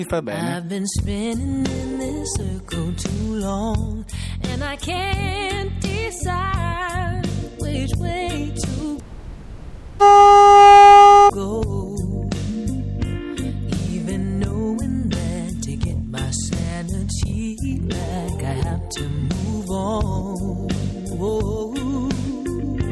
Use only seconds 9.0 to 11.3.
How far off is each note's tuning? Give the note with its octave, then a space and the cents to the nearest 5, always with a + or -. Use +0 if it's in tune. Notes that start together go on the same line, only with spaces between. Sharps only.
G#4 -40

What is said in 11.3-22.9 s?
go. Even knowing that to get my sanity back, I have to move on.